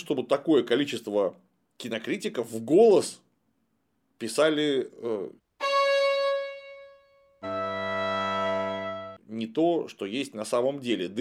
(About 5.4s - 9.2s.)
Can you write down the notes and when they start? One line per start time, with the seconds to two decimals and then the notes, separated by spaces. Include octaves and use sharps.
5.60 C#5
7.43 G2 E5